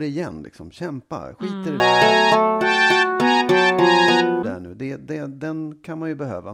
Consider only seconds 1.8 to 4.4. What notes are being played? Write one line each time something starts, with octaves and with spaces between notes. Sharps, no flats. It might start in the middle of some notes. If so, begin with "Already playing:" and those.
Already playing: B2 F#3 G#5 A#5
A3
A3
F#4 G5 A5
F#4
B3 G#5 A#5
F#3 G5 A5
F3 G#5 A#5
B3